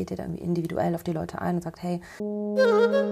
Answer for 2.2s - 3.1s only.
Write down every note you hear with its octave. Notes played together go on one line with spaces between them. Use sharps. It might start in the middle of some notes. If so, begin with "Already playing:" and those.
Already playing: G#3
C5
A#4
G#4
A#4
C#5